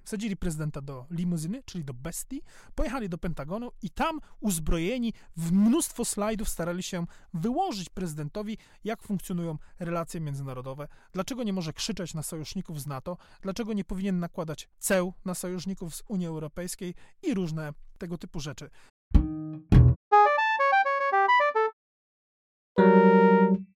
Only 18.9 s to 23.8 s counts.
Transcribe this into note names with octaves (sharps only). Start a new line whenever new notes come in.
D#3
B1 E2
G#4
D5
A5
C#5
G5
C#5
C#5
G4
B5
D5
A4
F#3 G3 A#4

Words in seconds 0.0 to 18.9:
Wsadzili prezydenta do limuzyny, czyli do bestii, pojechali do Pentagonu i tam uzbrojeni w mnóstwo slajdów starali się wyłożyć prezydentowi, jak funkcjonują relacje międzynarodowe, dlaczego nie może krzyczeć na sojuszników z NATO, dlaczego nie powinien nakładać ceł na sojuszników z Unii Europejskiej i różne tego typu rzeczy.